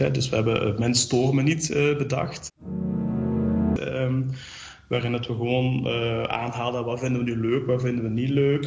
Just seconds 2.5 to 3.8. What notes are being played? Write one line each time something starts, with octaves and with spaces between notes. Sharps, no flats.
E2 C3 D#3 F#3 A3